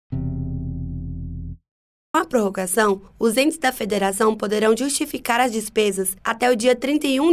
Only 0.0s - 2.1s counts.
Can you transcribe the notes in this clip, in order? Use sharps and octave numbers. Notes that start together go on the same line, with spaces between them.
E1 E2 C3